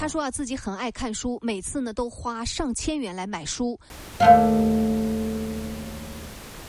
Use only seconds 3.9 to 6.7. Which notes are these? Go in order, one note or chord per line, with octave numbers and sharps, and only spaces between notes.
D#2 A3 F5